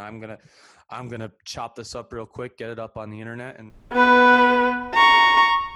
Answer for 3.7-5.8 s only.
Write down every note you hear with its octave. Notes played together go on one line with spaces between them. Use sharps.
B3 B4
A#5 C#6